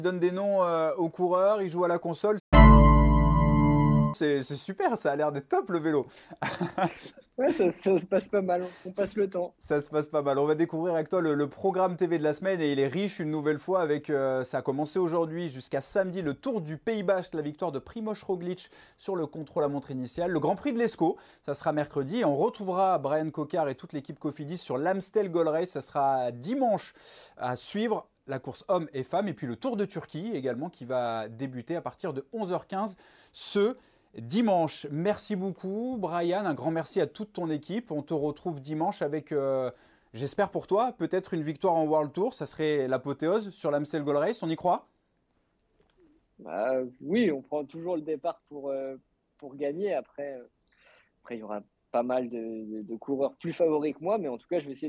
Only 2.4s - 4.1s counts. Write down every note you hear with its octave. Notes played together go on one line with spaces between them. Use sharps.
A1 D3 A3 D4 B5 C6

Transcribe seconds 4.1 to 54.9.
C'est super, ça a l'air d'être top le vélo. ouais, ça, se passe pas mal. On passe le temps. Ça se passe pas mal. On va découvrir avec toi le, programme TV de la semaine et il est riche une nouvelle fois avec, euh, ça a commencé aujourd'hui jusqu'à samedi, le Tour du Pays Basque, la victoire de Primoz Roglic sur le contrôle à montre initial. Le Grand Prix de l'Escaut, ça sera mercredi. On retrouvera Brian Cocard et toute l'équipe Cofidis sur l'Amstel Gold Race. Ça sera dimanche à suivre la course hommes et femmes, et puis le Tour de Turquie également qui va débuter à partir de 11h15 ce dimanche. Merci beaucoup Brian, un grand merci à toute ton équipe. On te retrouve dimanche avec, euh, j'espère pour toi, peut-être une victoire en World Tour. Ça serait l'apothéose sur l'Amstel Gold Race, on y croit? Bah, Oui, on prend toujours le départ pour, euh, pour gagner. Après, après, il y aura pas mal de, coureurs plus favoris que moi, mais en tout cas, je vais essayer